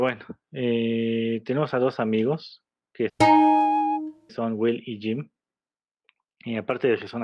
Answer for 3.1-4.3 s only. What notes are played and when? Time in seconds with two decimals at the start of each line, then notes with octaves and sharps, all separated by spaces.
3.20 D#4 G#5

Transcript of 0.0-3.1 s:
bueno, eh, tenemos a dos amigos que